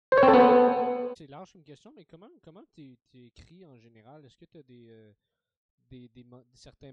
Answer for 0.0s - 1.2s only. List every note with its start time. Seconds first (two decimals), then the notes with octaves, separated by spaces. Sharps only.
0.12 C5
0.17 C#5
0.23 C4
0.28 A4
0.34 B3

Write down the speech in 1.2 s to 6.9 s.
c'est large une question, mais comment comment tu écris en général? Est-ce que tu as des, des, des, certains